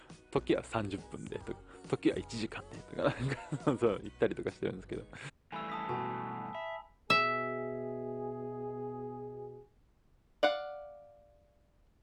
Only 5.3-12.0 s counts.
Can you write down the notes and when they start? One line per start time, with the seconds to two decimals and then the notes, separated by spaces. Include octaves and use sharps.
5.52 G2 E3 A3 G#5 B5 E6
5.70 A5 D#6 B6
5.89 B2 G#5 A5 B5
6.55 E5 B5
7.10 B2 G#4 E5
10.43 D5 F5 F#5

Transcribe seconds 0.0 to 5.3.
時は30分でとか、時は1時間でとか、なんか、そう、言ったりとかしてるんですけど、